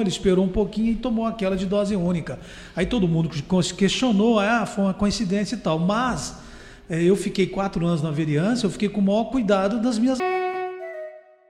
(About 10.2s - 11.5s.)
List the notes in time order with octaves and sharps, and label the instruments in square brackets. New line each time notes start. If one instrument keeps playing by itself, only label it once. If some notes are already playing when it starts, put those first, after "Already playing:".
Already playing: [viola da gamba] F#4 [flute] F#5
[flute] E5
D#5